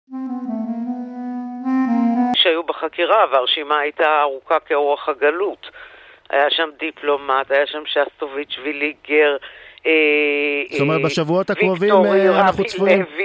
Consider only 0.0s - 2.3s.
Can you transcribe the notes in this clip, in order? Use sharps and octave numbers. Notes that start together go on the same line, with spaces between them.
C4
B3
A3
A#3
B3
C4
A#3
B3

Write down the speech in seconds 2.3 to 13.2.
שהיו בחקירה, והרשימה הייתה ארוכה כאורך הגלות. היה שם דיפלומט, היה שם שסטוביץ' ויליגר, זאת אומרת, בשבועות הקרובים אנחנו צפויים.